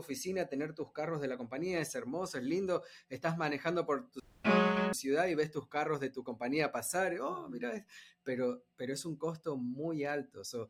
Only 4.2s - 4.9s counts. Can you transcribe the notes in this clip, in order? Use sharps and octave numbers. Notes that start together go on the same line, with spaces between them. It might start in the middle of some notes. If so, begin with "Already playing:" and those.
F#3 G#3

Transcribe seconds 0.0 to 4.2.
oficina, tener tus carros de la compañía es hermoso, es lindo, estás manejando por tu